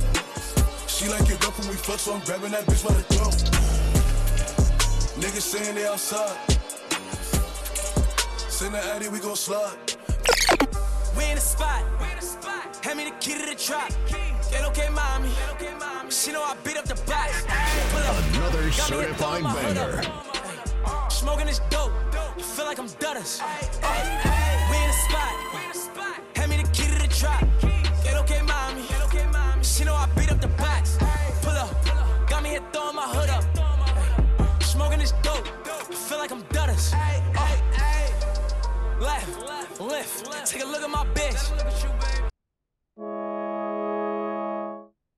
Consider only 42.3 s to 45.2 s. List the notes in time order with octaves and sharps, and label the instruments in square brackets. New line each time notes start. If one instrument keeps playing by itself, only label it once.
[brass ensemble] G#3 E4 G#4 C#5 D#5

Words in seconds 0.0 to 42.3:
She like it rough when we fuck, so I'm grabbing that bitch by the throat. Niggas saying they outside. Send the addy, we gon' slide. We in the spot. Hand me the key to the trap. Get okay, mommy. She know I beat up the box. Pull. Another Got certified thumb in my hood banger. Smoking this dope. I feel like I'm Dutters. We in the spot. Hand me the key to the trap. Get okay, mommy. She know I beat up the box. Pull up. Got me here throwing my hood up. Smoking this dope. I feel like I'm Dutters. Left, lift, take a look at my bitch.